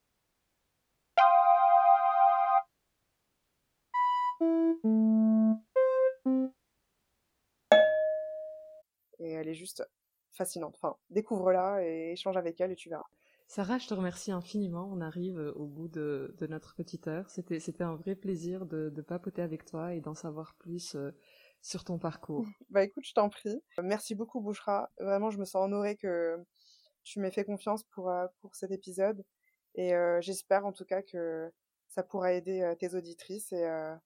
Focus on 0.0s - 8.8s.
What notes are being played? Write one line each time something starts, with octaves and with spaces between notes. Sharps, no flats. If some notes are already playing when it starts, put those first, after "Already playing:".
F5 G5 C6 D#6
B5
E4
A3
C5
C4
D#5